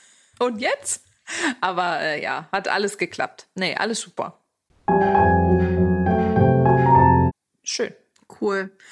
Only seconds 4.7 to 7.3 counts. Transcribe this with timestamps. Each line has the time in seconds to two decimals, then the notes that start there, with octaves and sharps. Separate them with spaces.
4.88 G3 G#5
5.02 G5
5.15 F2 G#5
5.47 F#3
5.77 F#2
6.06 A3 G5
6.36 C3 G5
6.65 F#3 G#5
6.86 A#5
6.95 F2 A5